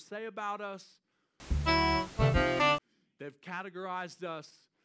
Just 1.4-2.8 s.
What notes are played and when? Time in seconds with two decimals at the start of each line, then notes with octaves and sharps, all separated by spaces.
1.50 D2
1.66 F#3 E4
2.19 D2 G2 C3 D#3 A3
2.34 C3 F3 C4 D#4
2.59 D3 D4